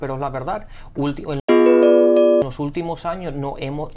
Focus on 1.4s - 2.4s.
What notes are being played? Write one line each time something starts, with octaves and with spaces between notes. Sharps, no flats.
B3 F4 G#4 D#5
B4
D5
D5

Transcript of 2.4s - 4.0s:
los últimos años no hemos,